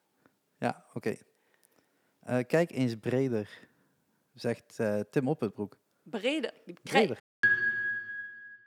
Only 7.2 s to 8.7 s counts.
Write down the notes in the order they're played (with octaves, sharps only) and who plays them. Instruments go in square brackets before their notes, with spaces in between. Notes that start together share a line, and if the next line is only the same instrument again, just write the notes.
[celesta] G#6